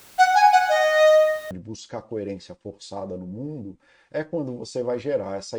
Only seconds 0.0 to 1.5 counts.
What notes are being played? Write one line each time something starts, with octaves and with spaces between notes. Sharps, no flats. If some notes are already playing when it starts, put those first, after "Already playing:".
F#5
G#5
F#5
D#5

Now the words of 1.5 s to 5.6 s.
de buscar coerência forçada no mundo, é quando você vai gerar essa